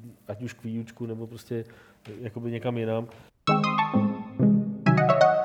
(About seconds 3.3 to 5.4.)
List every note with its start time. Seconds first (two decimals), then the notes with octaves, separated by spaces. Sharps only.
3.47 D#3 G#3 C4 C#6 E6
3.64 C6 D#6
3.78 A5 C#6
3.93 A2 G#3 C4
4.39 C3 E3 G#3
4.86 C3 D#3 F#3 E5 G#5
4.97 D#5 F#5
5.09 C#5 E5
5.21 D#5 F#5